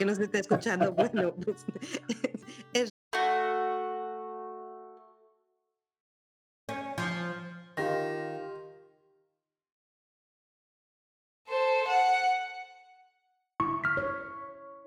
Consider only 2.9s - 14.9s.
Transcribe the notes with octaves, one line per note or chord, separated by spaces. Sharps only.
A3 F#4
C#4
F3
D#3 F4 G4 A#6
A4 C5
F#5
E4 C#6
F6 B6
C#5